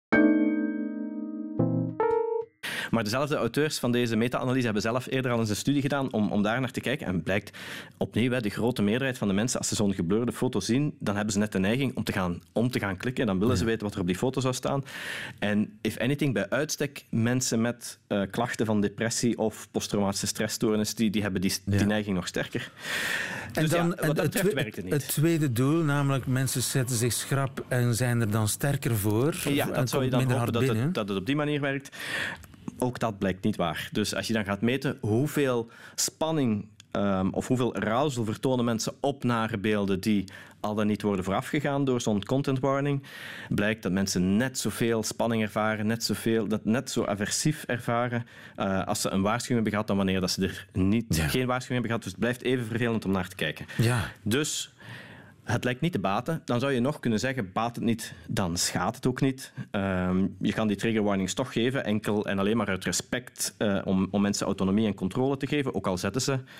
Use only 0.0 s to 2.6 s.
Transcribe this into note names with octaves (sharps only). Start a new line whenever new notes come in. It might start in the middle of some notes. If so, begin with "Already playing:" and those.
A3 B3 D4 D#4 G6 C#7
A#2 E3 C4
A4 A#4